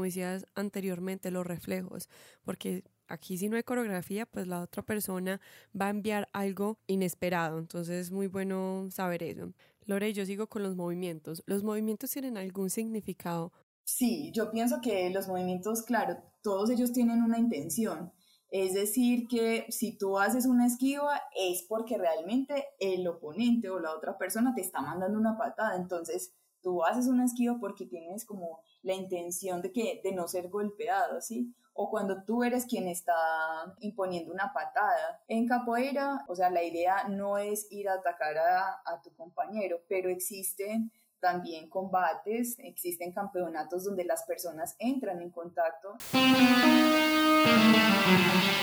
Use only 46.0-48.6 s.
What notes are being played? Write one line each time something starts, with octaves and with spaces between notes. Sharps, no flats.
C4
C4
B3
D#4
A#3
A3
A3
G3
F#3
F3
F#3
G3